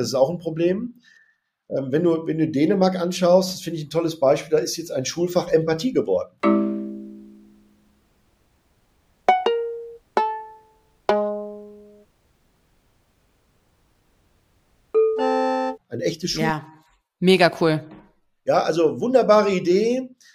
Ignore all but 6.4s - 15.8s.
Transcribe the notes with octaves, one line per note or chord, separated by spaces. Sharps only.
G#3 C4 E4 G4 D5 D6
F#5
A#4
A4
G#3
A4
C4 C5 A5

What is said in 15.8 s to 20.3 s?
Ein echtes Schulfach. Ja, mega cool. Ja, also wunderbare Idee.